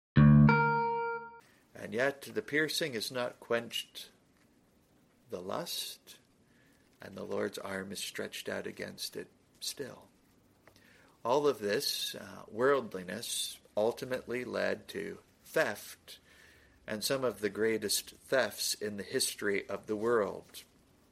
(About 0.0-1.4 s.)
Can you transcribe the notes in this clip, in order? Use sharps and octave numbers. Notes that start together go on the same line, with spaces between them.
D2
A#4